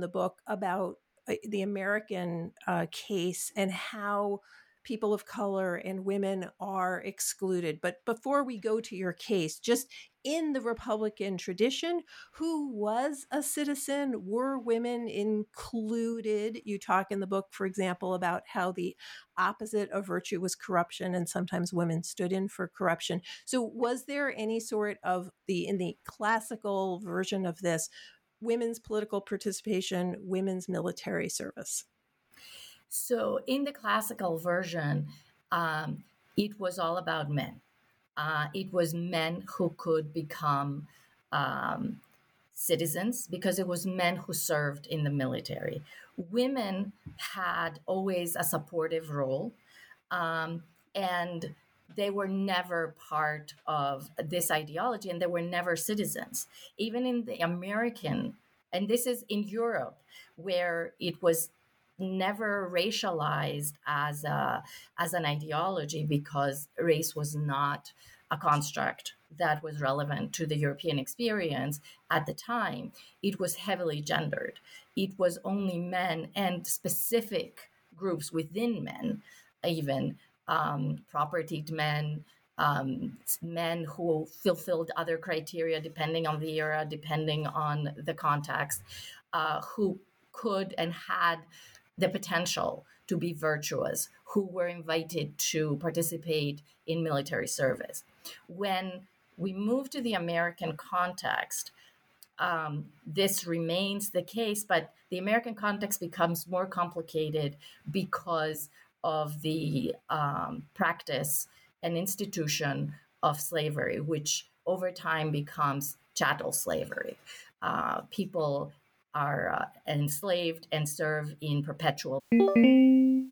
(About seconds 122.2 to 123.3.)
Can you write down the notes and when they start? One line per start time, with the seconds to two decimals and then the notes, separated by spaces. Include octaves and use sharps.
122.32 A#3
122.40 G4
122.48 D5
122.56 A#3
122.64 C4